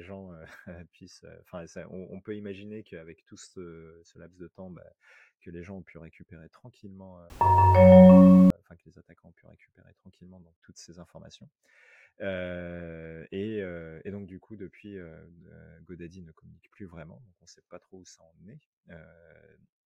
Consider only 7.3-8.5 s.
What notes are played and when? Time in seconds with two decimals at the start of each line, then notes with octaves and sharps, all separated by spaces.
7.41 F#2
7.59 F#2
7.75 F#3 C#5
7.92 F#3
8.09 C#4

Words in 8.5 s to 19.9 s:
enfin que les attaquants ont pu récupérer tranquillement donc toutes ces informations. Et, donc du coup, depuis, Godaddy ne communique plus vraiment, donc on ne sait pas trop où ça en est.